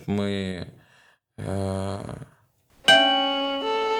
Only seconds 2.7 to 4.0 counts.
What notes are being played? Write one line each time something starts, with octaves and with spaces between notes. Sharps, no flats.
C#4 G5 F#7
A4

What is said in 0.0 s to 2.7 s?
ми. Е,